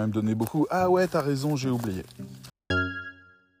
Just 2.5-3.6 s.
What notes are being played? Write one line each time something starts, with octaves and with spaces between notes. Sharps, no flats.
F#2 F6 G#6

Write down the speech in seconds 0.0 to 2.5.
même donné beaucoup. Ah ouais, t'as raison, j'ai oublié.